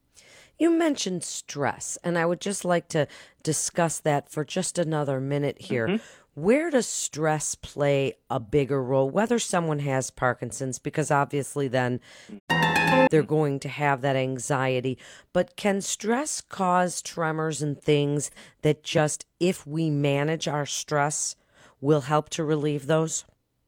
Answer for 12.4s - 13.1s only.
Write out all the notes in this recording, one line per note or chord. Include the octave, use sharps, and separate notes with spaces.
E2 A#5
A5
G#5
C4 A5